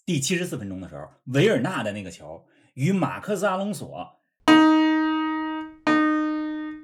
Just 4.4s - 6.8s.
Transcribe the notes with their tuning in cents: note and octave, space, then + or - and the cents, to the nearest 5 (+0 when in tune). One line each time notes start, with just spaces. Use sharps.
D#4 +10
D#4 -25